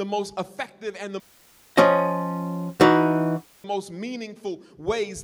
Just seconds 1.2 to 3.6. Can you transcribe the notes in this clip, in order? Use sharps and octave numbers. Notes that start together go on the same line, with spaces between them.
F3 C#4 D#5
E3 D#4 F#4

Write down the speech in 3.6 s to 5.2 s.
most meaningful ways.